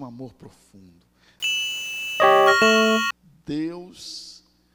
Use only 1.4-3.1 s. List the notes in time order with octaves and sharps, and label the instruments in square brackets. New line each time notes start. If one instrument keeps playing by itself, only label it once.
[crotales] E7 F#7
[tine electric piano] G4 C#5 D#5
[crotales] C#6 F6 A#6
[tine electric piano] A3 [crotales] E7 F#7